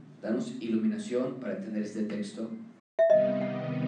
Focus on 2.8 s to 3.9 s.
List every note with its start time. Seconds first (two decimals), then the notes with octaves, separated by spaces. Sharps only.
2.99 E5
3.09 C3 D#3 G3 B3 D#4 D#5
3.41 F#5